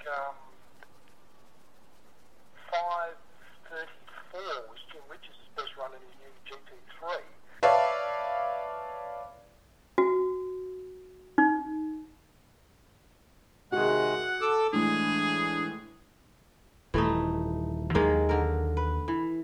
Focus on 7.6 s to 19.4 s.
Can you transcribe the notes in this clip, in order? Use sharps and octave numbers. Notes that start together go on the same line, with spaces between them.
B4 C#5 D5 E5 F5 A5
F#4
D#4
C3 D#3 G#3 F#4 G#4 F#5
A4 D6 E6
A2 E3 G#3 D4 G#4
D#1 E3 A3 D#4
D#2 D#3 F#3 G#3 A#3
D3 A#4
B4
E3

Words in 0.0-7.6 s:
um, 5.34 was Jim Richards' best run in his new GT3.